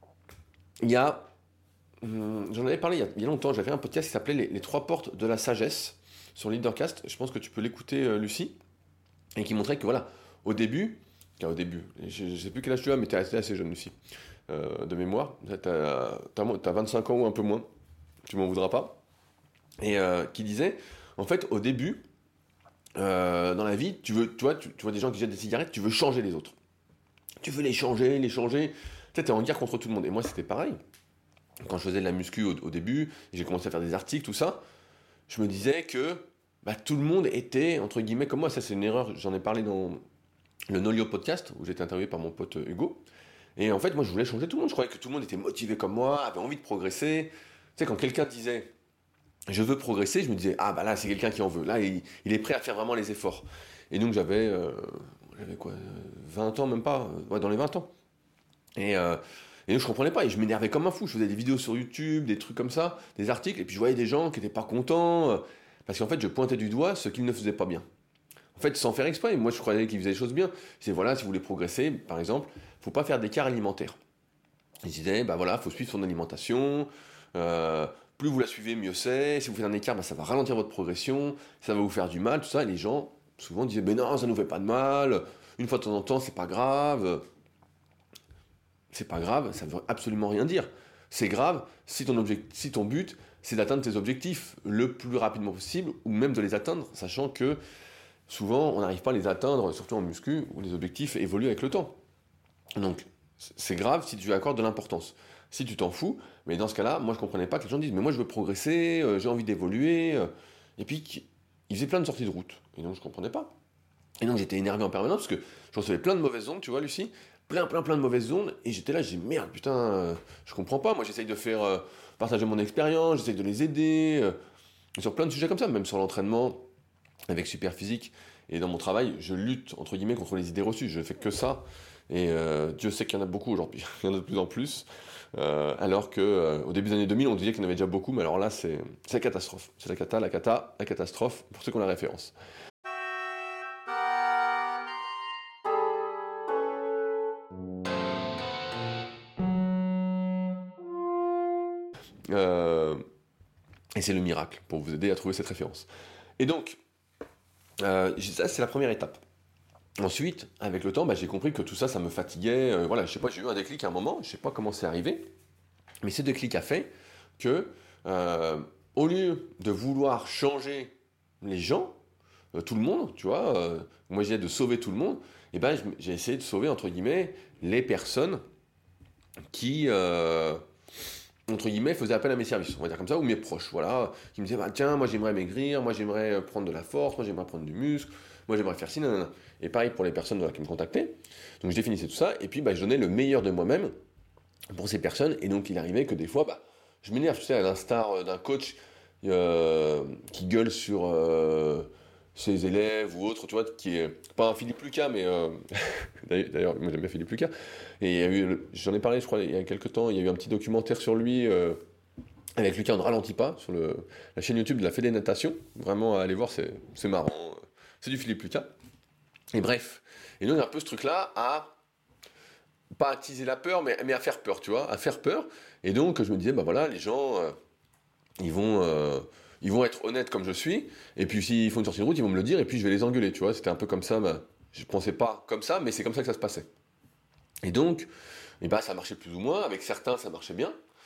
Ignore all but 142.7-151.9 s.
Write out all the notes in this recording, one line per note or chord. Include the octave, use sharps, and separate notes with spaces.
F#4 E5 G5
B3 G4 A#4 F#5
A#5 C6
G3 G#4 A4 B5
C#4 A4 B4 C#6
F#2
E2 A2 C#3 A3 C5
B3 F#4 A4
A#2 F3
F#3
F4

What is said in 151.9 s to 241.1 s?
et c'est le miracle, pour vous aider à trouver cette référence. Et donc, ça, c'est la première étape. Ensuite, avec le temps, bah, j'ai compris que tout ça, ça me fatiguait. voilà, je sais pas, j'ai eu un déclic à un moment, je sais pas comment c'est arrivé, mais ce déclic a fait que, au lieu de vouloir changer les gens, euh, tout le monde, tu vois, euh, moi j'ai de sauver tout le monde, et ben j'ai essayé de sauver entre guillemets les personnes qui euh, entre guillemets faisaient appel à mes services, on va dire comme ça, ou mes proches, voilà, qui me disaient bah tiens moi j'aimerais maigrir, moi j'aimerais prendre de la force, moi j'aimerais prendre du muscle, moi j'aimerais faire ci, nanana. Et pareil pour les personnes qui me contactaient. Donc je définissais tout ça, et puis bah, je donnais le meilleur de moi-même pour ces personnes, et donc il arrivait que des fois, bah, je m'énerve, tu sais, à l'instar d'un coach euh, qui gueule sur euh, ses élèves ou autres, tu vois, qui est pas un Philippe Lucas, mais euh, d'ailleurs, moi j'aime bien Philippe Lucas. Et j'en ai parlé, je crois, il y a quelques temps, il y a eu un petit documentaire sur lui avec Lucas, on ne ralentit pas, sur le, la chaîne YouTube de la Fédé Natation. Vraiment, à aller voir, c'est marrant. C'est du Philippe Lucas. Et bref. Et nous, on a un peu ce truc-là à pas attiser la peur, mais, mais à faire peur, tu vois, à faire peur. Et donc, je me disais, bah voilà, les gens, ils vont, euh, ils vont être honnêtes comme je suis, et puis s'ils font une sortie de route, ils vont me le dire, et puis je vais les engueuler, tu vois. C'était un peu comme ça, bah, je pensais pas comme ça, mais c'est comme ça que ça se passait. Et donc, et eh bah, ça marchait plus ou moins, avec certains ça marchait bien,